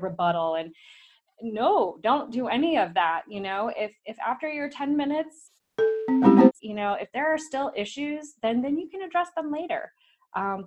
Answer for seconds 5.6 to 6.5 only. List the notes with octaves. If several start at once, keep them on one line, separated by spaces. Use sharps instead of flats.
A4
C4
G3 G#3 C4 C#4 E4 G4
A3 B3 C4 E4 G4 C5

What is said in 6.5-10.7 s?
you know if there are still issues then then you can address them later. Um,